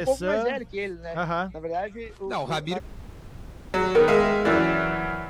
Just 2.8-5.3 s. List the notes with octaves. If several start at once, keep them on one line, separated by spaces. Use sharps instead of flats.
F#3
D#3 B3 A#4 G5
G#3 E5 F5
F#2 E3 D5 E5